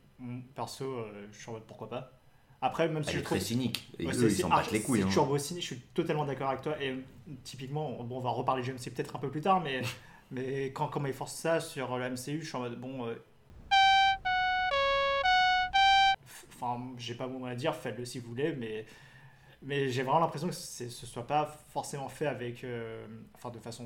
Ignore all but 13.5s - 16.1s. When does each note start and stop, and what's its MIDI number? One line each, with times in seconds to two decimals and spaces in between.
13.72 14.12 79
14.26 14.66 78
14.71 15.19 73
15.24 15.66 78
15.74 16.12 79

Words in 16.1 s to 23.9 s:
enfin, j'ai pas mon mot à dire, faites-le si vous voulez, mais, mais j'ai vraiment l'impression que ce soit pas forcément fait avec, euh, enfin, de façon